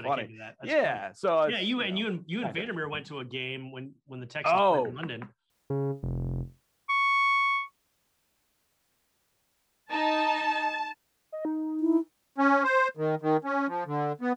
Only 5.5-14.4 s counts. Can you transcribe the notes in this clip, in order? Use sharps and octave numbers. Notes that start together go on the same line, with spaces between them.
C#3
F1
C#6
D#4 A5
D#5
D#4
E4
C#4
C5
D#3
D#3
C#4
F3
D3
B3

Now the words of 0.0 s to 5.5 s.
funny. it came to that. That's yeah, funny. so yeah, you, and you and you and Vandermeer went to a game when when the Texans oh, in London.